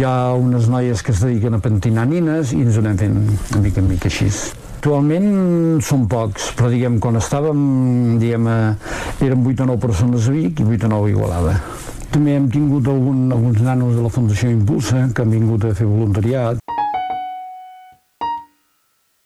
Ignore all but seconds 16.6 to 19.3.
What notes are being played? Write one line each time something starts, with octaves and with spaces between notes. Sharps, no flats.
A#5
G#5
F#5
F#5
A#5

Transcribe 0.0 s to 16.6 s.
ha unes noies que es dediquen a pentinar nines i ens anem fent una mica en mica així. Actualment són pocs, però diguem, quan estàvem, diguem, eh, eren 8 o 9 persones a Vic i 8 o 9 a Igualada. També hem tingut algun, alguns nanos de la Fundació Impulsa que han vingut a fer voluntariat